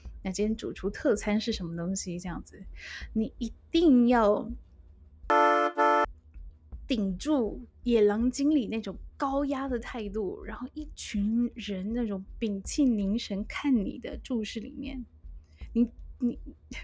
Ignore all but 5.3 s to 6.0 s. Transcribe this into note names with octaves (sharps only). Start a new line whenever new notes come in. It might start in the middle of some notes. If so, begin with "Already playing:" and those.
Already playing: D4 F4 A4
D4 F4 A4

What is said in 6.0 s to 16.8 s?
顶住野狼经理那种高压的态度，然后一群人那种屏气凝神看你的注视里面，你你